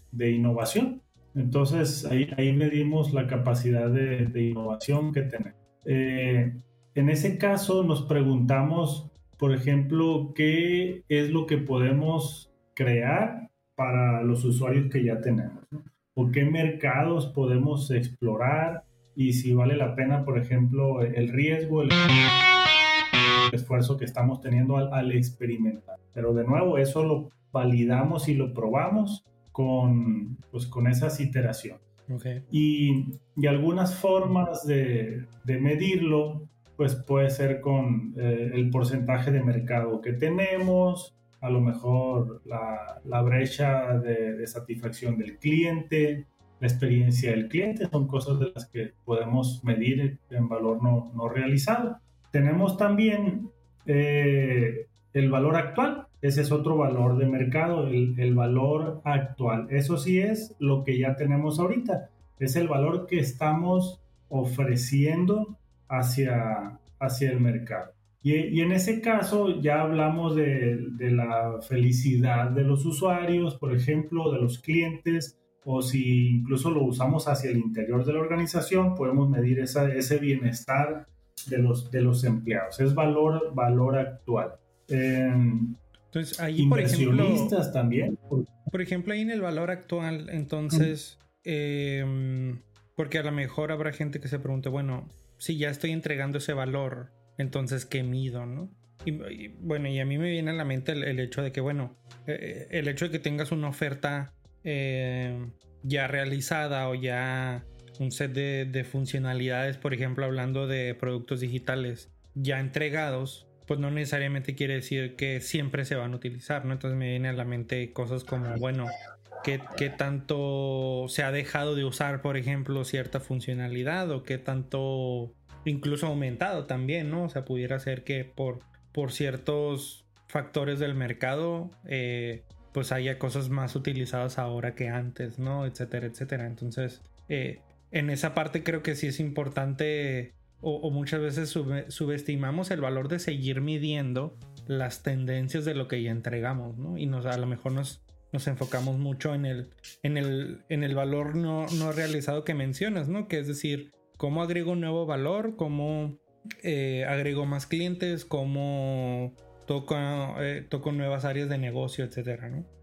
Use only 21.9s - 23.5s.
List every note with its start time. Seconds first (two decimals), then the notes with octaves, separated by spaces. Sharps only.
21.91 F3
22.09 C3
22.28 F#4
22.41 F#4
22.66 D#4
23.14 B2